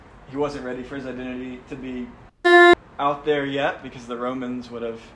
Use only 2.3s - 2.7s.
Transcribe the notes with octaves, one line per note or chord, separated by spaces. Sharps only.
F4